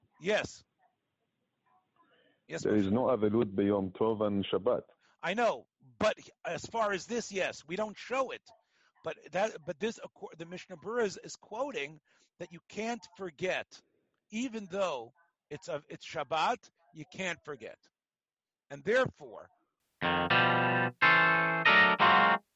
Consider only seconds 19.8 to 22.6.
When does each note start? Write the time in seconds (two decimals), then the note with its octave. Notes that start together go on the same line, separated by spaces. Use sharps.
20.02 F2 D#3
20.30 B2 F3 G3
21.02 E3 C#4 A4 C5
21.66 F#3 A3 D4 A4 A#4 D#5
22.00 F#3 G#3 A#3 C4 F4 F#4